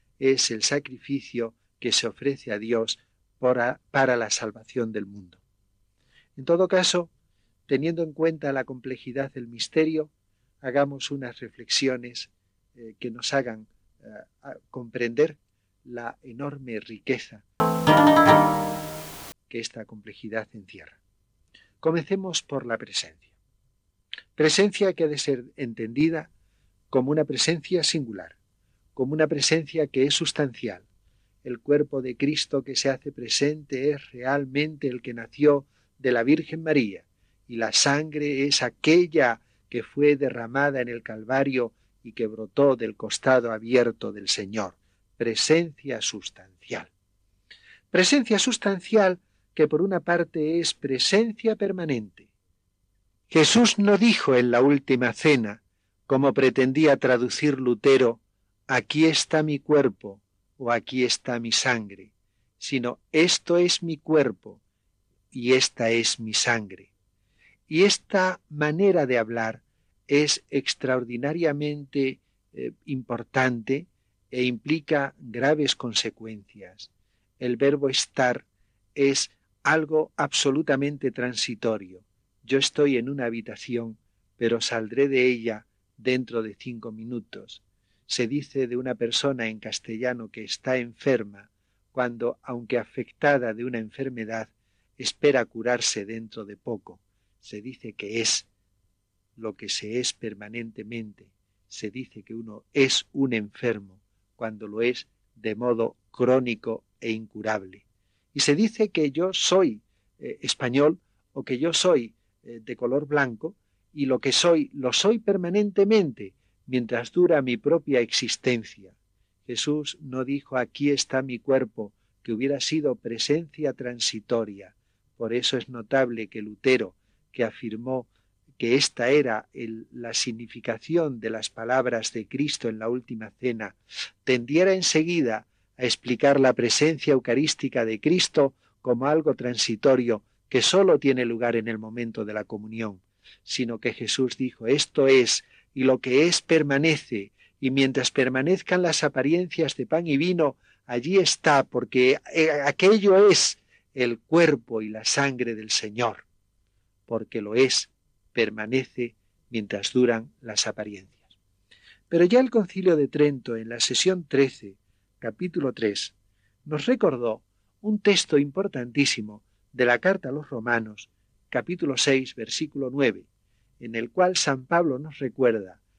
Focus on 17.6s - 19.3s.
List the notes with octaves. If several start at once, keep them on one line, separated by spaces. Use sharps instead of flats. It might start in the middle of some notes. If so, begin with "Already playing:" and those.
Already playing: E3 A3 C4
D#3 G3 A#3 D#4
D4
D#4
E4
D#3 G3 A#3 D#4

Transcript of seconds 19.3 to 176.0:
que esta complejidad encierra. Comencemos por la presencia. Presencia que ha de ser entendida como una presencia singular, como una presencia que es sustancial. El cuerpo de Cristo que se hace presente es realmente el que nació de la Virgen María, y la sangre es aquella que fue derramada en el Calvario y que brotó del costado abierto del Señor. Presencia sustancial. Presencia sustancial que por una parte es presencia permanente. Jesús no dijo en la última cena, como pretendía traducir Lutero, aquí está mi cuerpo o aquí está mi sangre, sino esto es mi cuerpo y esta es mi sangre. Y esta manera de hablar es extraordinariamente eh, importante e implica graves consecuencias el verbo estar es algo absolutamente transitorio. Yo estoy en una habitación, pero saldré de ella dentro de cinco minutos. Se dice de una persona en castellano que está enferma, cuando, aunque afectada de una enfermedad, espera curarse dentro de poco. Se dice que es lo que se es permanentemente. Se dice que uno es un enfermo cuando lo es de modo crónico e incurable. Y se dice que yo soy eh, español o que yo soy eh, de color blanco y lo que soy lo soy permanentemente mientras dura mi propia existencia. Jesús no dijo aquí está mi cuerpo, que hubiera sido presencia transitoria. Por eso es notable que Lutero, que afirmó que esta era la significación de las palabras de Cristo en la última cena, tendiera enseguida a explicar la presencia eucarística de Cristo como algo transitorio que sólo tiene lugar en el momento de la comunión, sino que Jesús dijo esto es, y lo que es permanece, y mientras permanezcan las apariencias de pan y vino, allí está, porque eh, aquello es el cuerpo y la sangre del Señor, porque lo es, permanece mientras duran las apariencias. Pero ya el concilio de Trento, en la sesión 13, capítulo 3, nos recordó un texto importantísimo de la carta a los romanos, capítulo 6, versículo 9, en el cual San Pablo nos recuerda